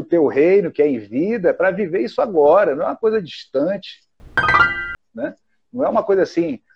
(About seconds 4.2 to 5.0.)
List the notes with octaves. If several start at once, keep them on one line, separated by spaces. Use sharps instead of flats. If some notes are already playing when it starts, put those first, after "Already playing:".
G6
D#6
B6
D6
F6